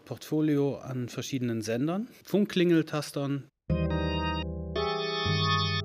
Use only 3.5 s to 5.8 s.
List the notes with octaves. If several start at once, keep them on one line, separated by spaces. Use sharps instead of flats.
D#2 E3 G3 C5 D#5
D#4 A#5
G4 G#4 E5 C#6 D#6 A6
G2 D#3